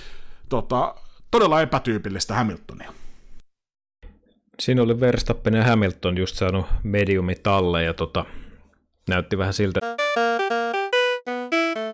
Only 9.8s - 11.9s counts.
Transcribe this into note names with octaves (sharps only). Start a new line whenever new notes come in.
A#3
D5
A#3
G4
A#3
G4
B4
B3
E4
A3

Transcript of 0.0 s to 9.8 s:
tota, todella epätyypillistä Hamiltonia. Siinä oli Verstappen ja Hamilton just saanut mediumitalle ja tota, näytti vähän siltä,